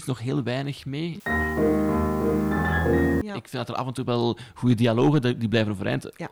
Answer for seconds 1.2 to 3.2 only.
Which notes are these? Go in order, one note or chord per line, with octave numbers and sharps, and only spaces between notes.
D#2 A#6
D#3 G#3
D#2
D#3 G#3
E2 A6
A6
G#6
C#3 F3 A#3
A#6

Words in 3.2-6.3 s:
Ja. Ik vind dat er af en toe wel goede dialogen, die blijven overeind, Ja.